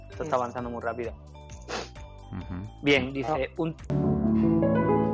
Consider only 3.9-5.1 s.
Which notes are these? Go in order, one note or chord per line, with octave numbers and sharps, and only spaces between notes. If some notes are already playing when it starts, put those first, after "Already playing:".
Already playing: D2 D3 F#3
D2
A2
E3
A2 C#5
B4
A2
G#4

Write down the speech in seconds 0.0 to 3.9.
Esto está avanzando muy rápido. Bien, dice, un,